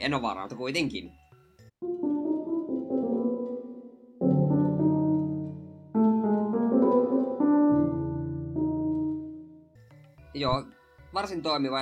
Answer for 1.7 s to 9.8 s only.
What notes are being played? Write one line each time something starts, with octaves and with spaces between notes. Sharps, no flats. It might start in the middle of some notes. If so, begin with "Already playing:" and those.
F4
D4
D#4
E4
C4
C4
A#3
B3
F#2 D3 C4
D4
D#4
A3
G#3
A#3
C4
B3
C4
D4
E2 C#3 E3
D#4